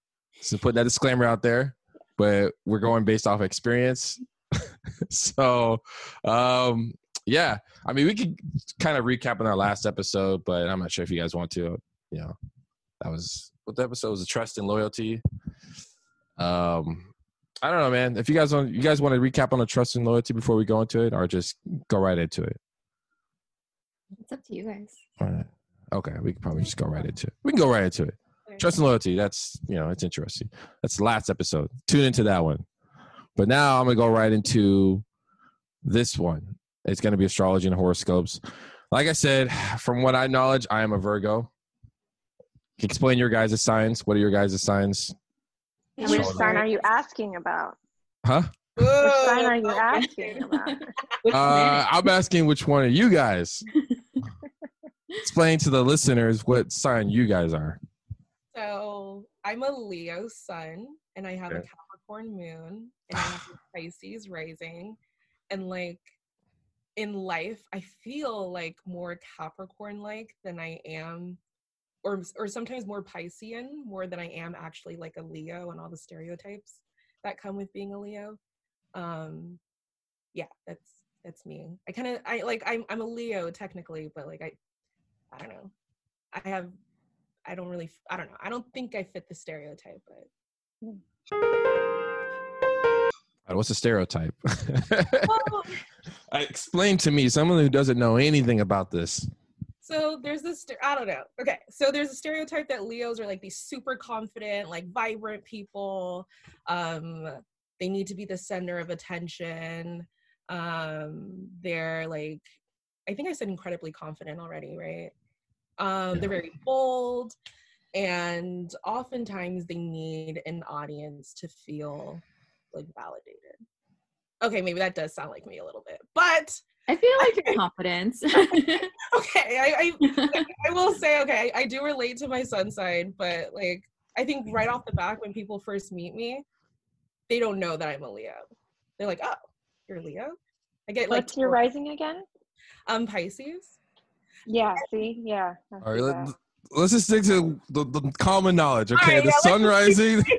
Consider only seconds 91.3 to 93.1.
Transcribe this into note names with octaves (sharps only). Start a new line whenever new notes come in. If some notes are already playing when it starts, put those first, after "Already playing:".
G#4
A#4
A#4
C5
C5
C5
A#4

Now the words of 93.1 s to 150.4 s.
Uh, What's a stereotype? well, Uh, Explain to me, someone who doesn't know anything about this. so there's this I don't know. Okay, so there's a stereotype that Leos are like these super confident, like vibrant people. Um they need to be the center of attention. Um they're like I think I said incredibly confident already, right? Um they're very bold and oftentimes they need an audience to feel like validated. Okay, maybe that does sound like me a little bit, but I feel like your confidence. okay, I, I I will say okay, I do relate to my sun sign, but like I think right off the back when people first meet me, they don't know that I'm a Leo. They're like, "Oh, you're Leo." I get like What's your rising again? um Pisces. Yeah, see? Yeah. I All right, let, that. Let's just stick to the, the common knowledge. Okay, right, the yeah, sun rising.